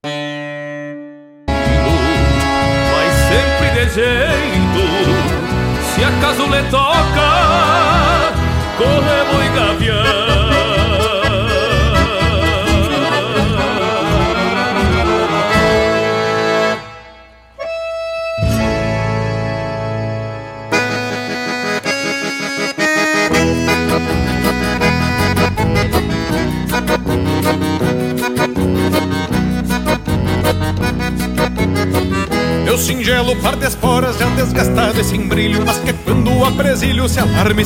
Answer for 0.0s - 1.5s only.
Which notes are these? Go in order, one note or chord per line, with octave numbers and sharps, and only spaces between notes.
D3